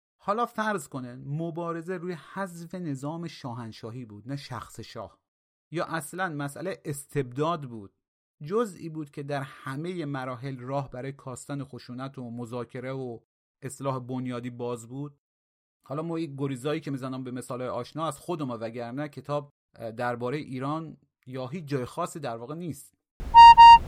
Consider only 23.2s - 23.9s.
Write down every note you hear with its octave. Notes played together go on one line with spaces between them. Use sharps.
A#5
A#5